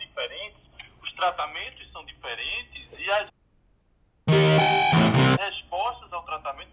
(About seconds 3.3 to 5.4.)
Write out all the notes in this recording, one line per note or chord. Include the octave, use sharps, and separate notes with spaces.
D#3 G4
F#5 G5
E2 A2
C2 C3